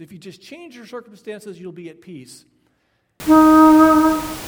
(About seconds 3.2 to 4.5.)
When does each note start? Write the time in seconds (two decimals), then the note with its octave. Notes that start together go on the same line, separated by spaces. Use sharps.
3.26 D#4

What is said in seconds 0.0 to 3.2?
If you just change your circumstances, you'll be at peace.